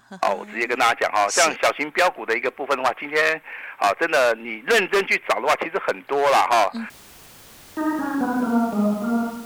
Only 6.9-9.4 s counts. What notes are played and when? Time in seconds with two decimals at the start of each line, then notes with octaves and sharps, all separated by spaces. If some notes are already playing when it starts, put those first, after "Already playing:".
7.77 D#4
7.99 C#4
8.21 B3
8.43 A#3
8.72 G#3
9.02 A#3